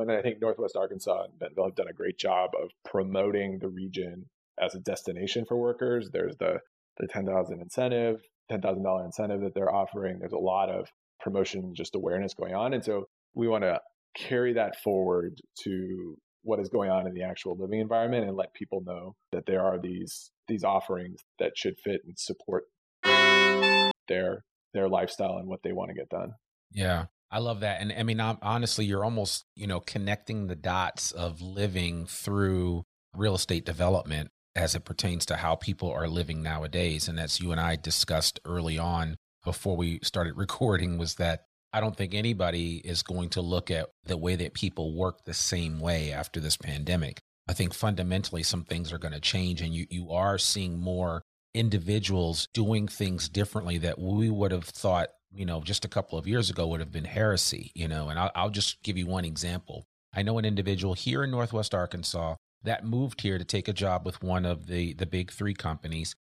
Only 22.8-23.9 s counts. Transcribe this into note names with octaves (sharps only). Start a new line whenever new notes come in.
G2 C4 E4 F#4
A5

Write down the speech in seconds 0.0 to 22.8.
And I think Northwest Arkansas and Bentonville have done a great job of promoting the region as a destination for workers. There's the the ten thousand incentive, ten thousand dollar incentive that they're offering. There's a lot of promotion, just awareness going on, and so we want to carry that forward to what is going on in the actual living environment and let people know that there are these these offerings that should fit and support